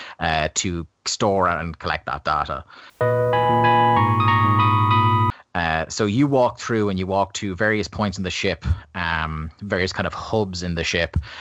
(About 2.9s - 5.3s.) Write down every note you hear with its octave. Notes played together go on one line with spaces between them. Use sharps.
A#2 B4 D#5
G#5 B5
A#2
G#5 B5
G#2 A#5 C#6
D#6
A#5 C#6
G#2
B5 D#6
A#2 B5 D#6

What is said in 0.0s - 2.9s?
uh, to store and collect that data.